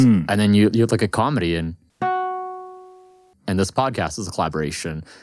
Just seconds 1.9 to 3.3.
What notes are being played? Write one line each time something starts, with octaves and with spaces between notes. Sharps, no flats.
F#4